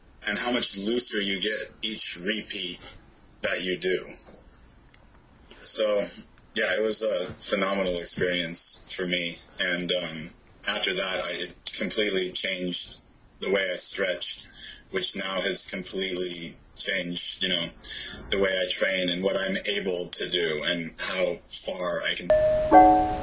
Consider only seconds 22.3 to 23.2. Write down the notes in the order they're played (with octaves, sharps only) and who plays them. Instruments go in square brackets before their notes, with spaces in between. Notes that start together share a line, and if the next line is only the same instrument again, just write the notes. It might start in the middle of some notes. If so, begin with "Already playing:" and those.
Already playing: [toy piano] D#5
D#4 G#4 C#5 F#5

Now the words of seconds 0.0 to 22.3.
and how much looser you get each repeat that you do. So, yeah, it was a phenomenal experience for me. And um, after that, I, it completely changed the way I stretched, which now has completely changed, you know, the way I train and what I'm able to do and how far I can